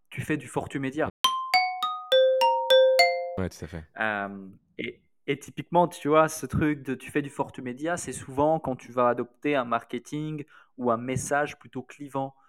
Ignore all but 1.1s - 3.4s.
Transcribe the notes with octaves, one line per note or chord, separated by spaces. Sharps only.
C6
F#5
D#6
C5
A#5
C5
F5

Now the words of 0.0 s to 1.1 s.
tu fais du fortu média.